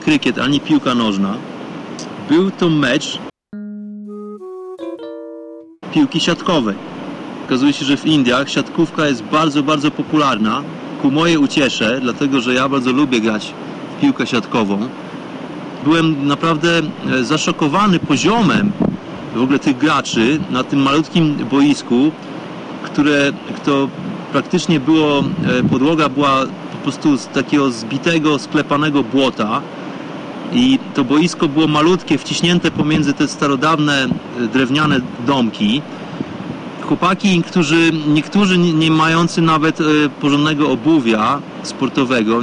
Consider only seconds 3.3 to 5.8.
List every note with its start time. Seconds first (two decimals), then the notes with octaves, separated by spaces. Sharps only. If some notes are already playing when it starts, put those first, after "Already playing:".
3.53 G#3
4.06 G#4
4.39 F#4
4.79 E4 F4 C5 C#5
4.99 E4 A#4 D5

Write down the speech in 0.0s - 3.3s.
krykiet, ani piłka nożna. Był to mecz